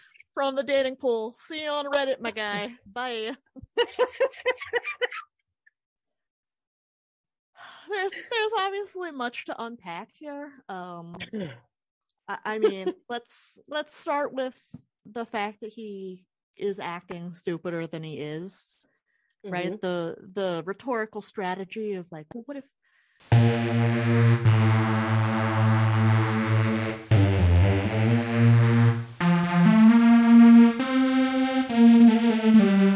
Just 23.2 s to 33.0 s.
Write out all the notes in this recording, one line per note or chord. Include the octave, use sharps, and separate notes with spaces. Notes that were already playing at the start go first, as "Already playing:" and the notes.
A#2
A2
A2
G2
F2
G2
A2
A#2
F3
F3
A3
A#3
C4
A#3
A#3
A3
A#3
A3
A3
G3